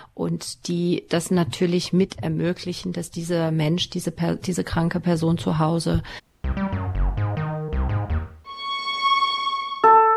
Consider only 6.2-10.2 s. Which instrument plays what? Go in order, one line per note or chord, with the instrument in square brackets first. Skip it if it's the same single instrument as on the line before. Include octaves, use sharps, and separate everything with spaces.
[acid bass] C2
G3
F#2
F#1
G#2
D#3
C2
G#2
D#2
[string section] C#6
[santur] A4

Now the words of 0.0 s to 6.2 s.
und die das natürlich mit ermöglichen, dass dieser Mensch, diese, diese kranke Person zu Hause